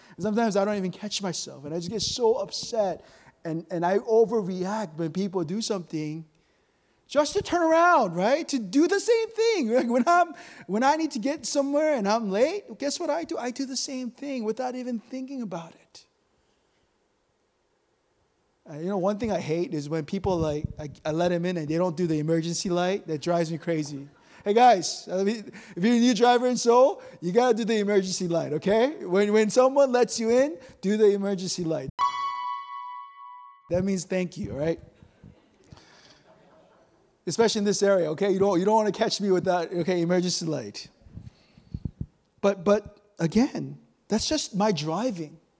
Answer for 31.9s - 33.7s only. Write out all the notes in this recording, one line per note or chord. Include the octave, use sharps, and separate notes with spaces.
B5 C#6